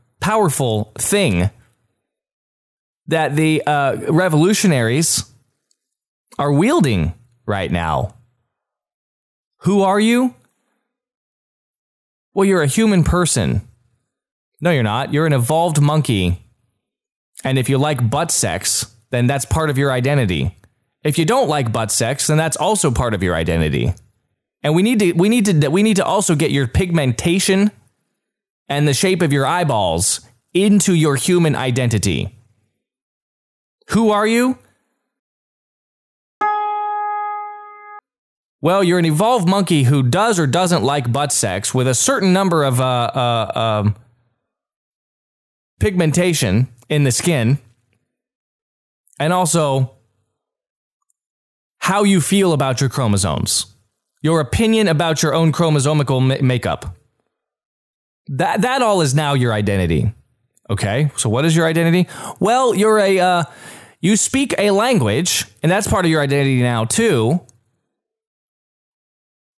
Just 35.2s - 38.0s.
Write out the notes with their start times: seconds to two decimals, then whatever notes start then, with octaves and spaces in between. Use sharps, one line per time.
36.41 G#4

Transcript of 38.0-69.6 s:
Well, you're an evolved monkey who does or doesn't like butt sex with a certain number of uh, uh, um, pigmentation in the skin, and also how you feel about your chromosomes, your opinion about your own chromosomical ma- makeup. That that all is now your identity. Okay, so what is your identity? Well, you're a uh, you speak a language, and that's part of your identity now too.